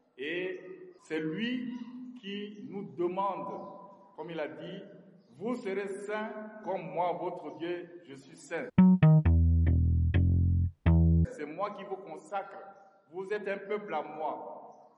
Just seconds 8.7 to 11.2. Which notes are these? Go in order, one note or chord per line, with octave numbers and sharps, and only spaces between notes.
F#3
D#3
E2
E1
F1
E2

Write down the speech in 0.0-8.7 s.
Et c'est lui qui nous demande, comme il a dit, vous serez saints comme moi, votre Dieu, je suis saint.